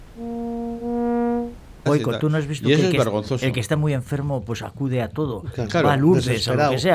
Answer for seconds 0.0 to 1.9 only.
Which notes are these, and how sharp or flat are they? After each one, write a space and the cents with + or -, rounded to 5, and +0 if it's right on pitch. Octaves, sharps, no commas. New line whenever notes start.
A#3 +5
A#3 +35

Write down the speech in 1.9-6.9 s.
Goico, tal. tú no has visto y que, eso el es que, vergonzoso. el que está muy enfermo pues acude a todo. Claro, Va a Lourdes, a lo que sea.